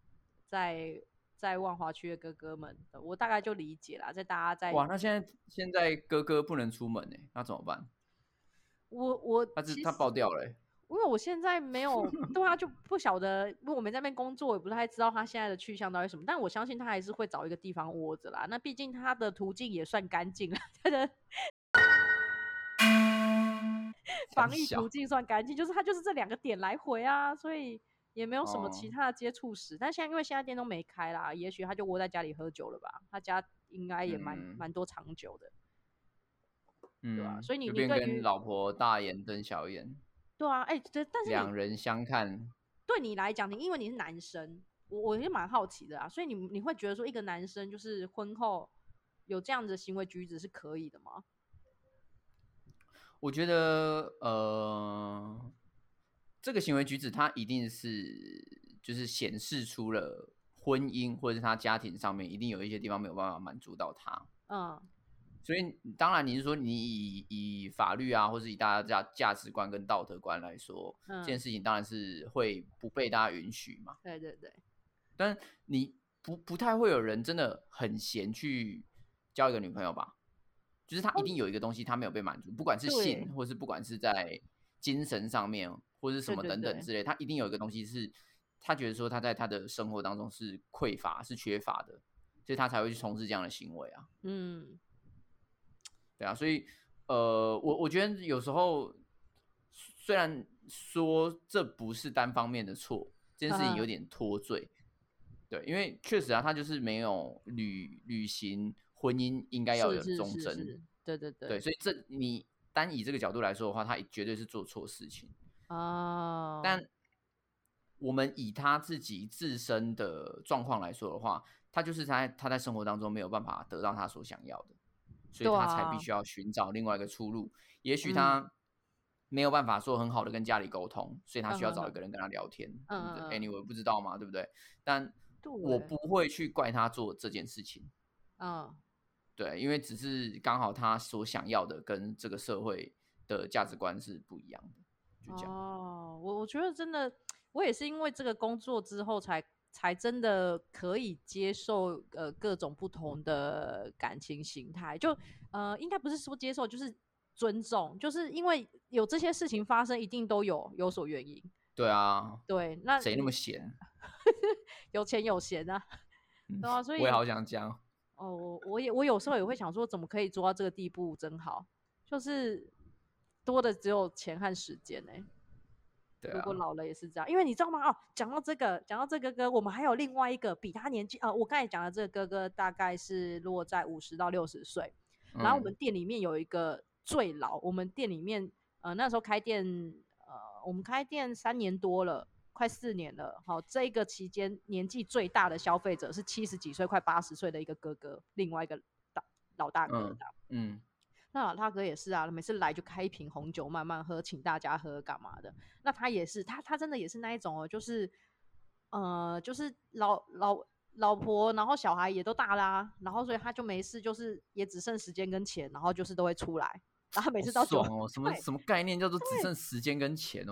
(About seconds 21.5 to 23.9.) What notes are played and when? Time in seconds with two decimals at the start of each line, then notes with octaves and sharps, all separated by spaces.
21.75 F#6 A#6
22.79 A3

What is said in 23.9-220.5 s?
防疫途径算干净，就是他就是这两个点来回啊，所以也没有什么哦其他的接触史。但现在因为现在店都没开啦，也许他就窝在家里喝酒了吧。他家应该也蛮嗯蛮、多长久的，嗯，啊所以你你跟老婆大眼瞪小眼，对啊，哎、这但是你两人相看，对你来讲，你因为你是男生，我我也蛮好奇的啊，所以你你会觉得说一个男生就是婚后有这样子的行为举止是可以的吗？我觉得呃，这个行为举止它一定是就是显示出了婚姻或者是他家庭上面一定有一些地方没有办法满足到他，嗯。所以当然你是说你以以法律啊，或是以大家价价值观跟道德观来说，嗯这件事情当然是会不被大家允许嘛。对对对，但你不不太会有人真的很闲去交一个女朋友吧？就是他一定有一个东西他没有被满足，不管是对。性，或是不管是在精神上面，或者什么等等之类，他一定有一个东西是他觉得说他在他的生活当中是匮乏、是缺乏的，所以他才会去从事这样的行为啊。嗯对啊，所以呃，我我觉得有时候虽然说这不是单方面的错，这件事情有点脱罪。对，因为确实啊，他就是没有履履行婚姻应该要有忠贞。对对对对，所以这你单以这个角度来说的话，他绝对是做错事情。啊，但我们以他自己自身的状况来说的话，他就是在他在生活当中没有办法得到他所想要的。所以他才必须要寻找另外一个出路。也许他没有办法说很好的跟家里沟通，所以他需要找一个人跟他聊天。嗯，anyway 不知道嘛，对不对？但我不会去怪他做这件事情。嗯，对，因为只是刚好他所想要的跟这个社会的价值观是不一样的。就这样。哦，我我觉得真的，我也是因为这个工作之后才。才真的可以接受呃各种不同的感情形态，就呃应该不是说接受，就是尊重，就是因为有这些事情发生，一定都有有所原因。对啊，对，那谁那么 闲？有钱有闲啊，对啊，所以我也好想讲哦，我我也我有时候也会想说，怎么可以做到这个地步，真好，就是多的只有钱和时间呢。如果老了也是这样，因为你知道吗？哦，讲到这个，讲到这个哥，我们还有另外一个比他年纪呃，我刚才讲的这个哥哥大概是落在五十到六十岁。然后我们店里面有一个最老，我们店里面呃那时候开店呃，我们开店三年多了，快四年了。好，这个期间年纪最大的消费者是七十几岁，快八十岁的一个哥哥，另外一个大老大哥的，嗯。那老大哥也是啊，每次来就开一瓶红酒慢慢喝，请大家喝干嘛的？那他也是，他他真的也是那一种哦，就是呃，就是老老老婆，然后小孩也都大啦，然后所以他就没事，就是也只剩时间跟钱，然后就是都会出来，然后每次到爽哦，什么什么概念叫做只剩时间跟钱哦？